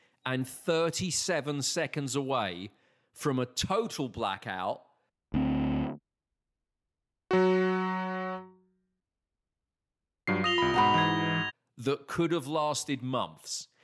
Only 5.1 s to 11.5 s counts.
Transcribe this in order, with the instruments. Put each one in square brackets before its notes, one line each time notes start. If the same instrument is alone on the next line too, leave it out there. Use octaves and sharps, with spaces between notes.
[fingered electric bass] D2 C4
[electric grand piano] F#3 F#4
[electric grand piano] G2 F#3 C7 [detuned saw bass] F4
[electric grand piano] D#6 [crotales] A#6 F7 G7
[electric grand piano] C2 B5
[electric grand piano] G#2 B2 [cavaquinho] D#4 F#4 B5
[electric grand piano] G#2 [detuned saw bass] E3 [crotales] G#6 F7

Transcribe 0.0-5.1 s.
and 37 seconds away from a total blackout